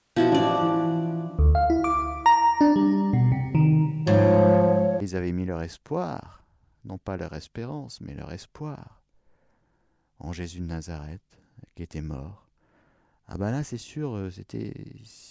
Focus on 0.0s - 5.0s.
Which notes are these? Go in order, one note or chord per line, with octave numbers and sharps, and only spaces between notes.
B2 F3 E4 F#4
A1 D4 D5
E3
D2
F5
E4
D6
A#5
D4
G3
B2
C3
D#3
G#2 F3 C#5